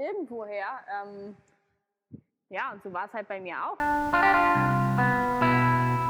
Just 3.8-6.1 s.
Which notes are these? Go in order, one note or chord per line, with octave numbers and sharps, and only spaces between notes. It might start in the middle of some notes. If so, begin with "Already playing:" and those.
Already playing: D4
D4 F4
G4
F4
C2
B3
B2 E4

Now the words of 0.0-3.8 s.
irgendwo her. Ähm, ja, und so war es halt bei mir auch.